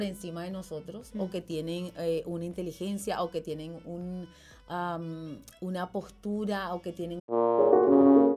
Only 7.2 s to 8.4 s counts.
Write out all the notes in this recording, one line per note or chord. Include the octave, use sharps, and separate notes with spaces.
A#2
G#4 C#5
F#4 A#4
C#3 C#4 F#4
C#4
A#3